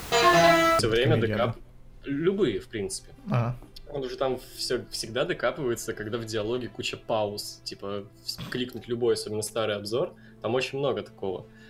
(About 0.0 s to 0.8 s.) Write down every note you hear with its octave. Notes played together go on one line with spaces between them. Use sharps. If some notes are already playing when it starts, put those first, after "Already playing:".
A#3
F4
E3
E4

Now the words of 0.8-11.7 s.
все время докап... Любые, в принципе. А, Он уже там все, всегда докапывается, когда в диалоге куча пауз. Типа, кликнуть любой, особенно старый обзор, там очень много такого.